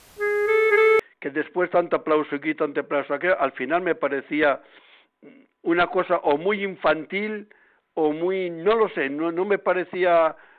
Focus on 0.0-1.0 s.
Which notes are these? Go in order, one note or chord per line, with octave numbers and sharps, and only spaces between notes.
G#4
A4
G#4
A4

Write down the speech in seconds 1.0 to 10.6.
que después tanto aplauso aquí, tanto aplauso aquí, al final me parecía una cosa o muy infantil o muy, no lo sé, no, no me parecía